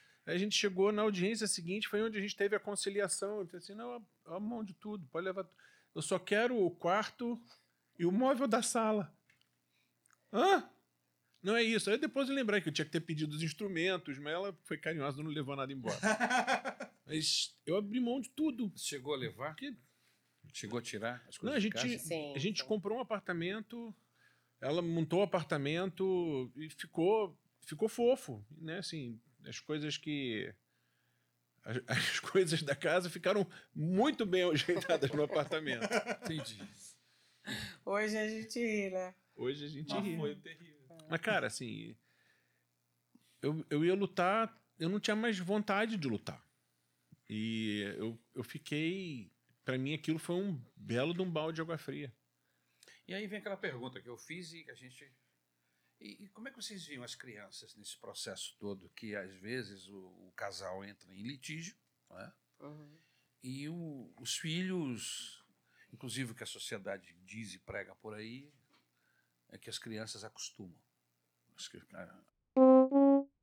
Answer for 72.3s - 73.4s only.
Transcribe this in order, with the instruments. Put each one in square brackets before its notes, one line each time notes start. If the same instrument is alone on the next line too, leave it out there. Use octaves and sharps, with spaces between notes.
[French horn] C4
C#4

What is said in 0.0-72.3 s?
Aí a gente chegou na audiência seguinte, foi onde a gente teve a conciliação. Eu disse assim, não, a mão de tudo, pode levar. Eu só quero o quarto e o móvel da sala. Hã? Não é isso. Aí depois eu lembrei que eu tinha que ter pedido os instrumentos, mas ela foi carinhosa, não levou nada embora. mas eu abri mão de tudo. Chegou a levar? Porque Chegou a tirar as não, coisas a de casa? gente, Sim, a gente comprou um apartamento, ela montou o apartamento e ficou, ficou fofo, né? Assim, as coisas que as, as coisas da casa ficaram muito bem ajeitadas no apartamento. Entendi. Hoje a gente ri, né? Hoje a gente Mas ri. foi terrível. Mas cara, assim, eu, eu ia lutar, eu não tinha mais vontade de lutar. E eu, eu fiquei, Pra mim aquilo foi um belo de um balde de água fria. E aí vem aquela pergunta que eu fiz e a gente. E, e como é que vocês viam as crianças nesse processo todo? Que às vezes o, o casal entra em litígio, não é? Uhum. e o- os filhos, inclusive o que a sociedade diz e prega por aí, é que as crianças acostumam. As que-